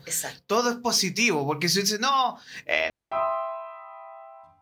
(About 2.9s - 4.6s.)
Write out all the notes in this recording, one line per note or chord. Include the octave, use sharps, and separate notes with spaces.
E5 G5 B5 C6 D#6 E6